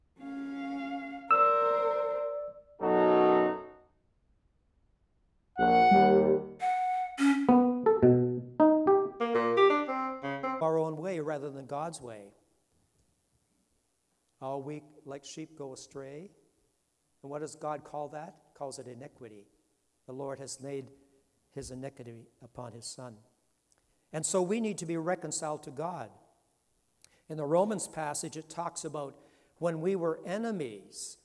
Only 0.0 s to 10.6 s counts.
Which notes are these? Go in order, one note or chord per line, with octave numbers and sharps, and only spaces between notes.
C#4 F5
A#4 C5 D5 E6
F#2 B2 F#3 D#4 F#4 A4
A#1 F#5
D#2 G3
F#5
C#4
B3
A4
B2
D#4
G4
A#3
A#2
G4
D4
C4
C#3
C4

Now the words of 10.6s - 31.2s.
our own way rather than God's way. All we, like sheep, go astray. And what does God call that? He calls it iniquity. The Lord has laid his iniquity upon his Son. And so we need to be reconciled to God. In the Romans passage, it talks about when we were enemies,